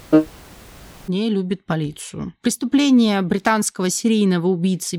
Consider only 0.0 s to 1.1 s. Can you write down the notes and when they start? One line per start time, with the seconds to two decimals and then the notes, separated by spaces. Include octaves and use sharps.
0.12 D#3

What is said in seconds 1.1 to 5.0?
не любит полицию. Преступление британского серийного убийцы